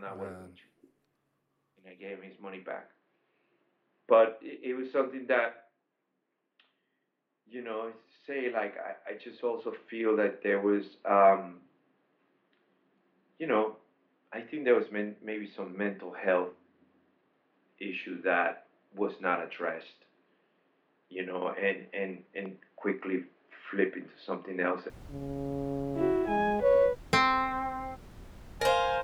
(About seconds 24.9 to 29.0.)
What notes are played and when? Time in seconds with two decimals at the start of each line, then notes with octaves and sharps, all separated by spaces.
25.11 C#3
25.96 E4 F#4
26.28 G#3 G#5
26.63 B4 C#5
27.13 C4
28.61 A#4 C5 F5 G#5